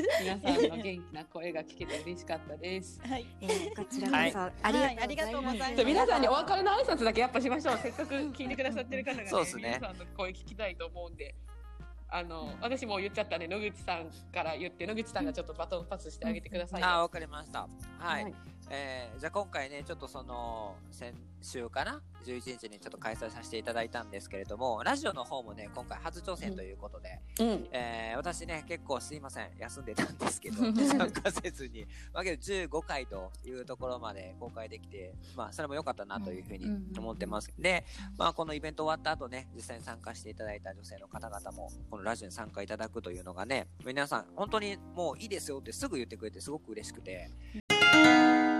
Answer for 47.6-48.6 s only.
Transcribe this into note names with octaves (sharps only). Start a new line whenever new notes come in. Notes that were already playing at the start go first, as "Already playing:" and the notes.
G#4
F5
D#4
B3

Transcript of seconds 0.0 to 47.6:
皆さんの元気な声が聞けて嬉しかったです。はいえーこちらこそ、はいありがとうございます。皆さんにお別れの挨拶だけやっぱしましょう。せっかく聞いてくださってる方がね、そうですね皆さんの声聞きたいと思うんで。あの、私もう言っちゃったね、野口さんから言って、野口さんがちょっとバトンパスしてあげてくださいよ。あ、わかりました。はい。はい えーじゃあ今回ね、ちょっとその、先週かな ?11 日にちょっと開催させていただいたんですけれども、ラジオの方もね、今回初挑戦ということで、うん。えー私ね、結構すいません、休んでたんですけど、 参加せずに、まあけど15回というところまで公開できて、まあそれも良かったなというふうに 思ってます。で、まあこのイベント終わった後ね、実際に参加していただいた女性の方々も、このラジオに参加いただくというのがね、皆さん本当にもういいですよってすぐ言ってくれてすごく嬉しくて、